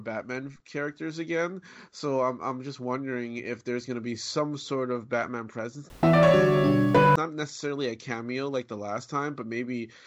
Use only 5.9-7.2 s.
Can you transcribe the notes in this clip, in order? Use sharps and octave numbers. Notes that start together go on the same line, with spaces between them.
E3 B3 E4 E5
D5
C#5
D3 G3 D4 F#4
B2 G3 D4
D3 G3 D4 B4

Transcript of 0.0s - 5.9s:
Batman characters again. So I'm I'm just wondering if there's going to be some sort of Batman presence,